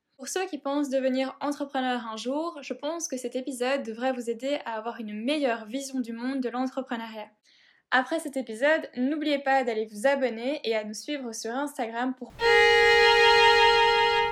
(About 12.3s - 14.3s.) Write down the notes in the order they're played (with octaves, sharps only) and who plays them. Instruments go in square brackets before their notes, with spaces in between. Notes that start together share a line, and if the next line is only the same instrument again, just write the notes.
[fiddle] G#4 A#4